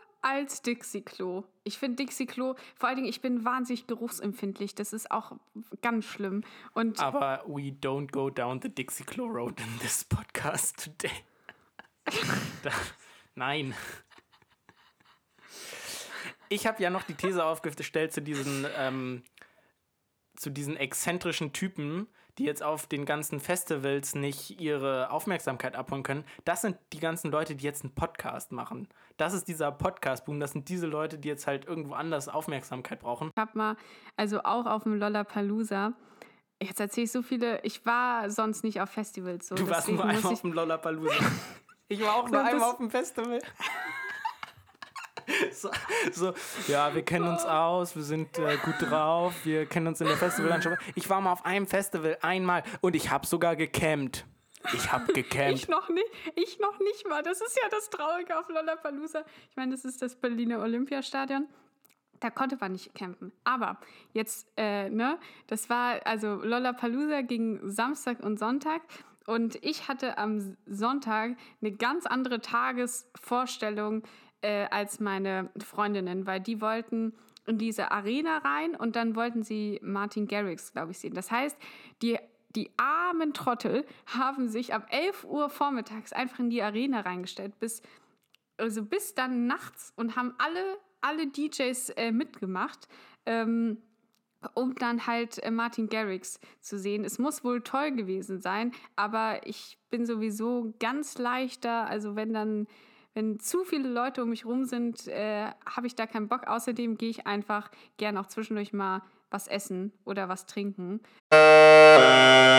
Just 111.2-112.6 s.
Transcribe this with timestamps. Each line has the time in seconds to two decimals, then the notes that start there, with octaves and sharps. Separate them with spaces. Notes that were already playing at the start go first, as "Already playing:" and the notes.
111.32 D#3
111.97 C3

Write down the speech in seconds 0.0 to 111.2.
als Dixie-Klo. Ich finde Dixie-Klo, vor allen Dingen, ich bin wahnsinnig geruchsempfindlich. Das ist auch ganz schlimm. Und Aber we don't go down the Dixie Klo Road in this podcast today. da, nein. Ich habe ja noch die These aufgestellt zu diesen ähm, zu diesen exzentrischen Typen, die jetzt auf den ganzen Festivals nicht ihre Aufmerksamkeit abholen können. Das sind die ganzen Leute, die jetzt einen Podcast machen. Das ist dieser Podcast-Boom. Das sind diese Leute, die jetzt halt irgendwo anders Aufmerksamkeit brauchen. Ich habe mal, also auch auf dem Lollapalooza, jetzt erzähle ich so viele, ich war sonst nicht auf Festivals. So, du warst nur einmal auf dem Lollapalooza. ich war auch nur einmal auf dem Festival. so, so, ja, wir kennen uns aus, wir sind äh, gut drauf, wir kennen uns in der Festivallandschaft. Ich war mal auf einem Festival einmal und ich habe sogar gecampt. Ich habe gecampt. ich noch nicht, ich noch nicht mal. Das ist ja das Traurige auf Lollapalooza. Ich meine, das ist das Berliner Olympiastadion. Da konnte man nicht campen. Aber jetzt, äh, ne, das war, also Lollapalooza ging Samstag und Sonntag. Und ich hatte am Sonntag eine ganz andere Tagesvorstellung äh, als meine Freundinnen, weil die wollten in diese Arena rein und dann wollten sie Martin Garrix, glaube ich, sehen. Das heißt, die, die armen Trottel haben sich ab 11 Uhr vormittags einfach in die Arena reingestellt, bis, also bis dann nachts und haben alle, alle DJs äh, mitgemacht. Ähm, um dann halt äh, Martin Garrix zu sehen. Es muss wohl toll gewesen sein, aber ich bin sowieso ganz leichter, also wenn dann wenn zu viele Leute um mich rum sind, äh, habe ich da keinen Bock. Außerdem gehe ich einfach gerne auch zwischendurch mal was essen oder was trinken.